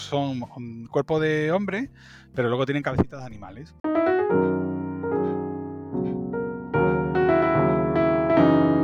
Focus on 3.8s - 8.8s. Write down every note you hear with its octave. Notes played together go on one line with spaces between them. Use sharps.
D#4
E4
F#4
G#4
F#2 D#3 F#3 A#4
A#4
F#2 D#3 F#3 G#4
C#2 B2 F#3
A#4
D#2 C#3 F#3 A#4
F#4
E4
E4
D#2 C#3 F#3
E4
E4
F#2 C#3 E3 D#4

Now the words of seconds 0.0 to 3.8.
Son un cuerpo de hombre, pero luego tienen cabecitas de animales.